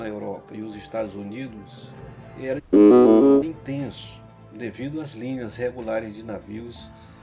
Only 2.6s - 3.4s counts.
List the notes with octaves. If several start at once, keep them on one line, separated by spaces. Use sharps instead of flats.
F#2
G#2
B2
A2
C#3